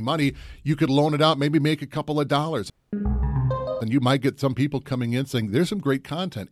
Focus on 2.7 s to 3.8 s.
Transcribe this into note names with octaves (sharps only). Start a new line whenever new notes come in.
G#3
B1
C#3
C3
C5
D#5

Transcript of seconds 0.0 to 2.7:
money. You could loan it out, maybe make a couple of dollars,